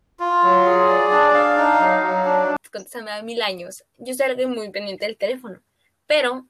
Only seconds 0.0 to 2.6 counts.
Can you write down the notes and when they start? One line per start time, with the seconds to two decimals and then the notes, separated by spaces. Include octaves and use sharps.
0.20 F4
0.43 F#3
0.66 G#4
0.88 D5
1.11 D4
1.34 F5
1.57 D#4
1.80 F#3
2.02 F#3
2.25 D4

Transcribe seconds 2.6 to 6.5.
contesta me da mil años. Yo soy alguien muy pendiente del teléfono. Pero